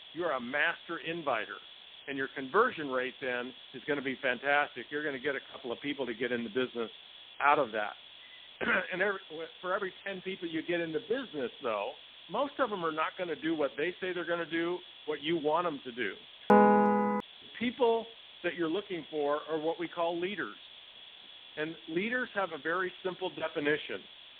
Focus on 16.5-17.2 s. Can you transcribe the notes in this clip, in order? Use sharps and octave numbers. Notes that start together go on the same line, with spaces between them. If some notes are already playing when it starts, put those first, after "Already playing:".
Already playing: G#3 B3